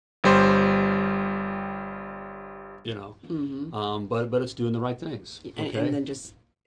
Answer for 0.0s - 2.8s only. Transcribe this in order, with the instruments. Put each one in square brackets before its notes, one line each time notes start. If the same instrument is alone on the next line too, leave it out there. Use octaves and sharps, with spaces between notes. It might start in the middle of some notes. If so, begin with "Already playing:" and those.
[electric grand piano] G1 G3 C5